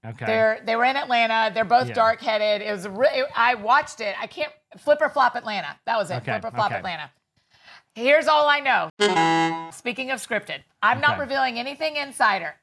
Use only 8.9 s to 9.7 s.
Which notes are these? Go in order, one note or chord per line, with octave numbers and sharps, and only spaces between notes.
G#3
F#3
E3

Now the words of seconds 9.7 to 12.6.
Speaking of scripted, I'm not revealing anything insider.